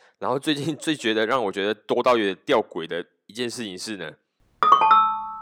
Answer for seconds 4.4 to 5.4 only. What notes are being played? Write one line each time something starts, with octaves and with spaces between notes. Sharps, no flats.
D#6
C#6
A5
E6